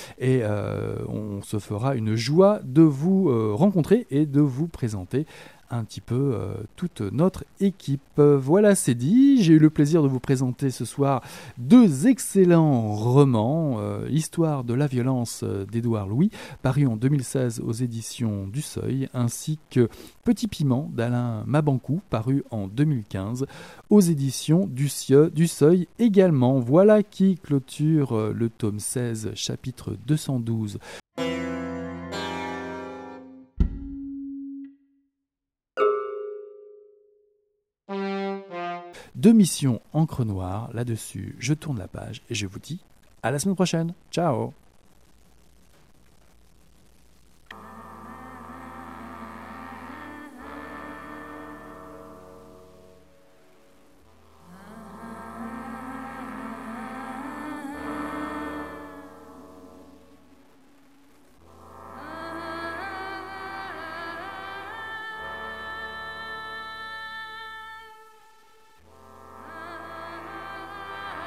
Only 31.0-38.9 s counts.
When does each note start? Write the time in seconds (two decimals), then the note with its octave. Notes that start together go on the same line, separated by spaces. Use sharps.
31.18 F2 E3 C4 F4 B4
32.12 G#2 G3
33.60 C#4
35.77 G4 G#4 A#4 C5
37.89 G3
38.50 F3